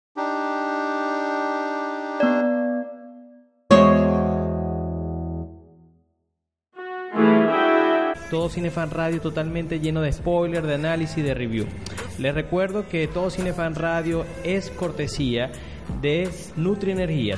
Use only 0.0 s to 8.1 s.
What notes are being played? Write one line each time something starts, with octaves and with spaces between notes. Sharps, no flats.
D4 D#4 G4
B3 D5
E2 G#3 F#4 C5 C#5
F#4
E3 G3 A3 E4 F4 G#4
D4 E4 F#4 G#4 E5 G5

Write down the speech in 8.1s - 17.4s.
Todo Cinefan Radio totalmente lleno de spoilers, de análisis, de review. Les recuerdo que Todo Cinefan Radio es cortesía de Nutri Energía.